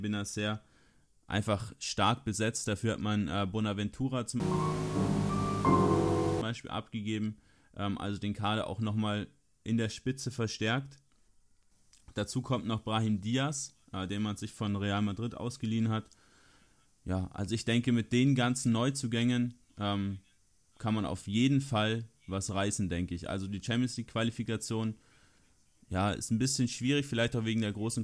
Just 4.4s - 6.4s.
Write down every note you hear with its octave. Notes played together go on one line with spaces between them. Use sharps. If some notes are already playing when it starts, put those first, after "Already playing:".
Already playing: G#1 F#2 D#3 A#5
C6
C#6
G#1 G2 D3
D6
G1 F#2 C#3 E3 C6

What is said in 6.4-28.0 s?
Beispiel abgegeben, ähm, also den Kader auch nochmal in der Spitze verstärkt. Dazu kommt noch Brahim Diaz, äh, den man sich von Real Madrid ausgeliehen hat. Ja, also ich denke, mit den ganzen Neuzugängen ähm, kann man auf jeden Fall was reißen, denke ich. Also die Champions League-Qualifikation, ja, ist ein bisschen schwierig, vielleicht auch wegen der großen